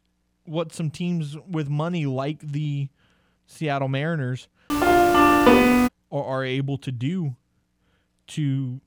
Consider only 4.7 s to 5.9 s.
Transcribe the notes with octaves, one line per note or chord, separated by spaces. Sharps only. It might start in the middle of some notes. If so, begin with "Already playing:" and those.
Already playing: D4
F4
D4
B3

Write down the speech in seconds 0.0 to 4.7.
what some teams with money like the Seattle Mariners